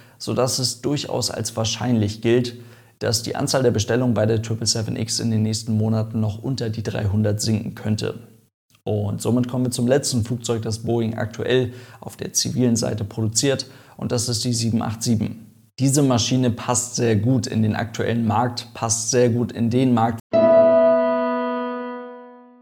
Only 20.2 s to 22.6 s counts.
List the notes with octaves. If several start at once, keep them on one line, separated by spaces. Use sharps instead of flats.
B3 E5